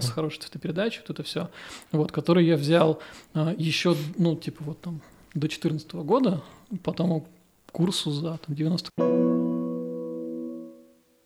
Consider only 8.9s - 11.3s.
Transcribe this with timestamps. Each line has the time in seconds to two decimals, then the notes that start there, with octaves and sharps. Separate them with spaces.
8.98 F3 B3 E4 B4 C#5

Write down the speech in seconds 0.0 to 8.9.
с хорошей цветопередачей, вот это все. Вот, который я взял а, еще, ну, типа вот там до 2014 года, потом курсу за там, 90